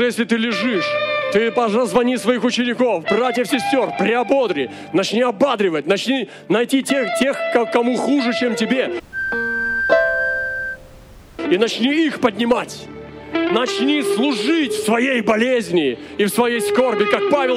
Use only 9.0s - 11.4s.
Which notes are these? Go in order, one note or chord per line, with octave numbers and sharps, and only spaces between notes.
G6
A#3
C5 D5 E5